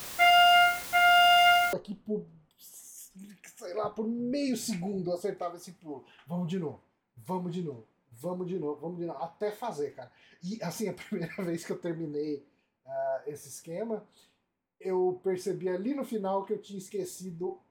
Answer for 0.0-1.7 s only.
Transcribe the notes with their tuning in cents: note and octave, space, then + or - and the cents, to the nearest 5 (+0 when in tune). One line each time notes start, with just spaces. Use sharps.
F5 +15
F5 +15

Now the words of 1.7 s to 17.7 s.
aqui por, sei lá, por meio segundo eu acertava esse pulo. Vamos de novo, vamos de novo, vamos de novo, vamos de novo, até fazer, cara. E assim, a primeira vez que eu terminei uh, esse esquema, eu percebi ali no final que eu tinha esquecido